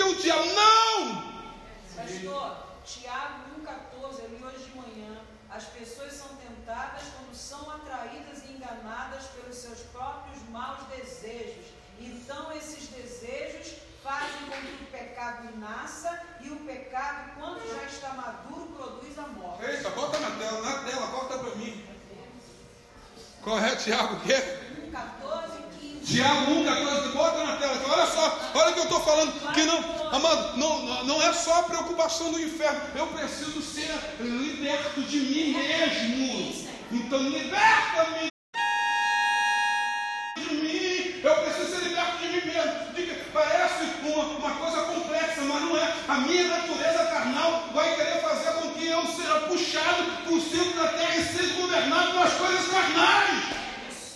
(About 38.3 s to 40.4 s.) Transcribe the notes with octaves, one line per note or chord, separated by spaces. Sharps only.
G#5 A#5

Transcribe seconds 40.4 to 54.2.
de mim. Eu preciso ser liberto de mim mesmo. Parece uma, uma coisa complexa, mas não é. A minha natureza carnal vai querer fazer com que eu seja puxado o centro da terra e seja governado pelas coisas carnais.